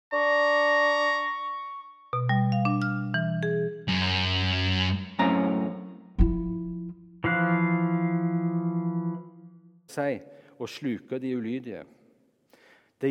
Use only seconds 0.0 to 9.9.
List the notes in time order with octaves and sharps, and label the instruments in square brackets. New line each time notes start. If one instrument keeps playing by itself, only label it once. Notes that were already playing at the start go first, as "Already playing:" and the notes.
[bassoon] D4 [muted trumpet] A#5 [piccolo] C#6
[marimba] B2
G3
F5
D4
F6
E3
G#4
[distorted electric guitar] F#2
[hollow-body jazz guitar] F#2 A2 C4 C#4 A#5
[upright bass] F3 E4
[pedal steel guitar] E3 F3 F5 F#6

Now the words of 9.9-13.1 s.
seg og sluker de ulydige. Det